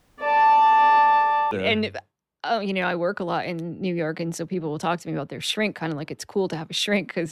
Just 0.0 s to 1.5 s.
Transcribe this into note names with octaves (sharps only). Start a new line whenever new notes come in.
D5 A5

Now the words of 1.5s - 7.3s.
So- and uh, you know, I work a lot in New York, and so people will talk to me about their shrink, kind of like it's cool to have a shrink because